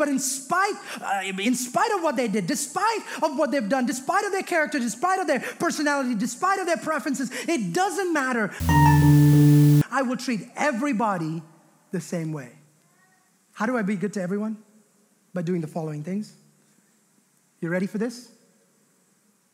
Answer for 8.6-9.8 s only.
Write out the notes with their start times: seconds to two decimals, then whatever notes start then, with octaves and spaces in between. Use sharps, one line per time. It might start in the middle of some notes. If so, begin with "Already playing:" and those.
Already playing: E2
8.69 D3 A#5
8.86 A5
9.02 D3
9.33 D3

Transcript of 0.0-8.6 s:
But in spite, uh, in spite of what they did, despite of what they've done, despite of their character, despite of their personality, despite of their preferences, it doesn't matter.